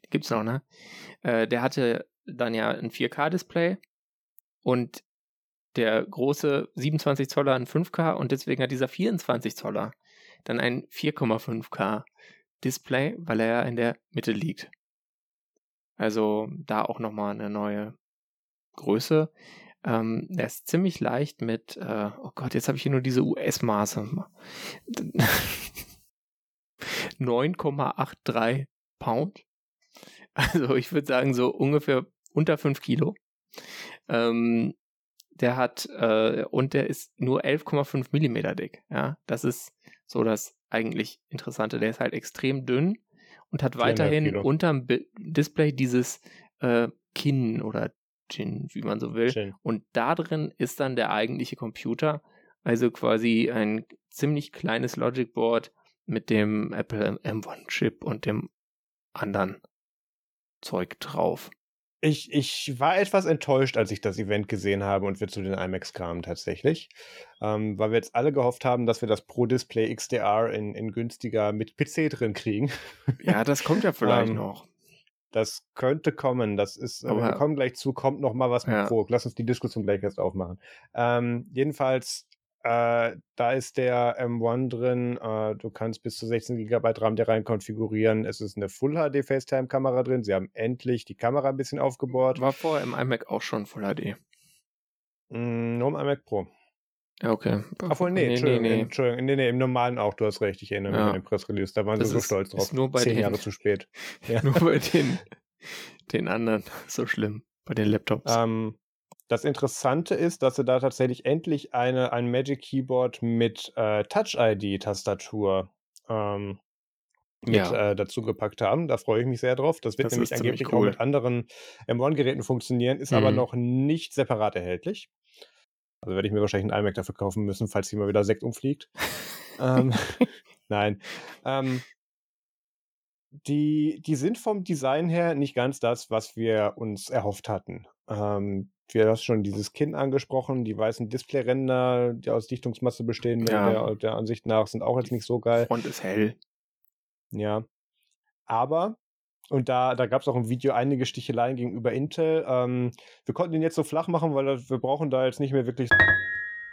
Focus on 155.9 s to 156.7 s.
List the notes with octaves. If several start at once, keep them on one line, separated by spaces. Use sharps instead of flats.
G#6
A#6
G#6